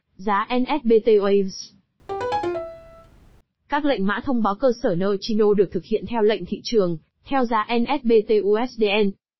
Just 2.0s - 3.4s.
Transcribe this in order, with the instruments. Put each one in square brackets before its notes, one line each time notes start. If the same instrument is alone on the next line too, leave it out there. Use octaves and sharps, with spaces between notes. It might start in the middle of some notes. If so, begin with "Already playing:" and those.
[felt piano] G4
B4
G#5
F4
E5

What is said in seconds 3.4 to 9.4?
Các lệnh mã thông báo cơ sở Neutrino được thực hiện theo lệnh thị trường, theo giá NSBT USDN.